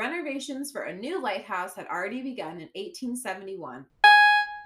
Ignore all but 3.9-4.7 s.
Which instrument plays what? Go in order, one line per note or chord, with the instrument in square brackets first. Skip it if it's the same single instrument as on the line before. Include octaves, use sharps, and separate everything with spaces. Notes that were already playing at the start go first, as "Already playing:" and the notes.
[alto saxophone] G#5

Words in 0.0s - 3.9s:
renovations for a new lighthouse had already begun in 1871,